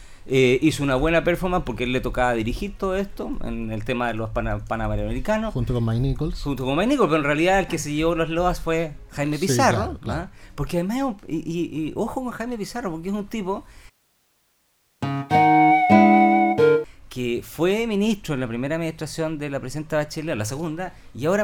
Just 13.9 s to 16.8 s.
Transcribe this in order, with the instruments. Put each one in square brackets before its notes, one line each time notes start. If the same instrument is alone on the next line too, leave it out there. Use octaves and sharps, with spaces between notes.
[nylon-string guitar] C#3
[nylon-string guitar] D#3 D#4 [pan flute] F#5
[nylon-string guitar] G#3 D4 E4
[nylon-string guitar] D3 [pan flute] A#4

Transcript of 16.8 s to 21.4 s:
que fue ministro en la primera administración de la presidenta Bachelet, la segunda, y ahora